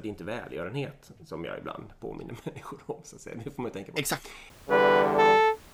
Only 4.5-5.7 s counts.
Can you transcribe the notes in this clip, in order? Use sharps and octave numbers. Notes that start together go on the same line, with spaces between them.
E2 D3 G3 B4
A4